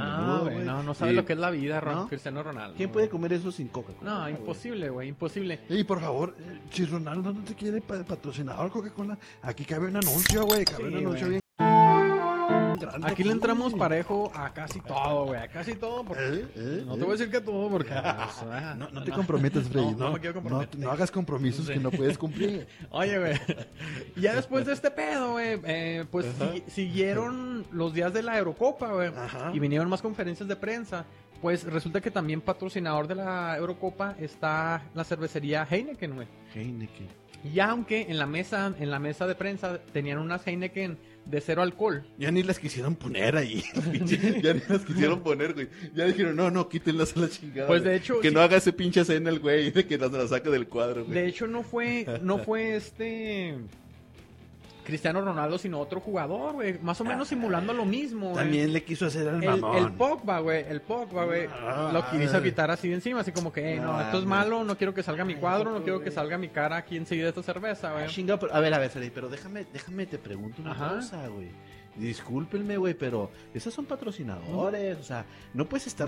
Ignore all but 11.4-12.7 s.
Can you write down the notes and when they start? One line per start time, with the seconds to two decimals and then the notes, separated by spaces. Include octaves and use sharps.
11.60 E3 A3 E4 A4
11.89 G4
12.20 F4
12.49 E3 A3 E4